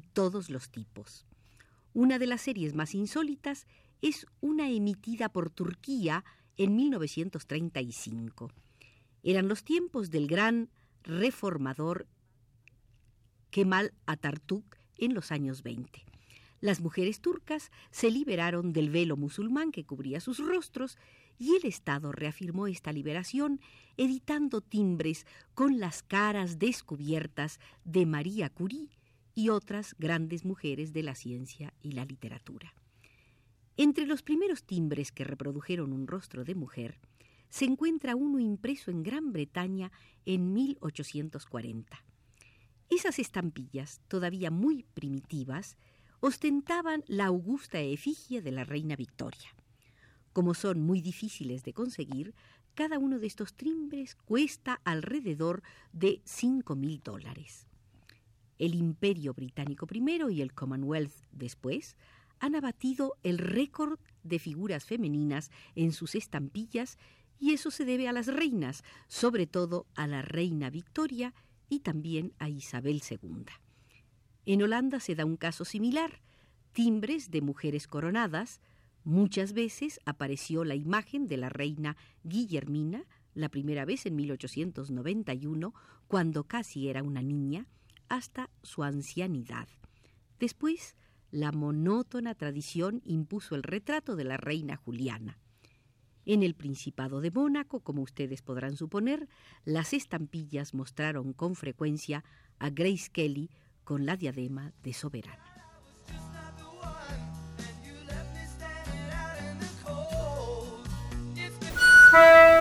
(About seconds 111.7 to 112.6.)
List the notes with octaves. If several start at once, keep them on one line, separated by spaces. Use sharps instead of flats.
F#6
E4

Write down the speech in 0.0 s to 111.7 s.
todos los tipos. Una de las series más insólitas es una emitida por Turquía en 1935. Eran los tiempos del gran reformador Kemal Atatürk en los años 20. Las mujeres turcas se liberaron del velo musulmán que cubría sus rostros y el Estado reafirmó esta liberación editando timbres con las caras descubiertas de María Curie y otras grandes mujeres de la ciencia y la literatura. Entre los primeros timbres que reprodujeron un rostro de mujer, se encuentra uno impreso en Gran Bretaña en 1840. Esas estampillas, todavía muy primitivas, ostentaban la augusta efigie de la reina Victoria. Como son muy difíciles de conseguir, cada uno de estos timbres cuesta alrededor de cinco mil dólares. El Imperio Británico primero y el Commonwealth después han abatido el récord de figuras femeninas en sus estampillas y eso se debe a las reinas, sobre todo a la reina Victoria y también a Isabel II. En Holanda se da un caso similar, timbres de mujeres coronadas, muchas veces apareció la imagen de la reina Guillermina, la primera vez en 1891, cuando casi era una niña, hasta su ancianidad. Después, la monótona tradición impuso el retrato de la reina Juliana. En el Principado de Mónaco, como ustedes podrán suponer, las estampillas mostraron con frecuencia a Grace Kelly con la diadema de soberana.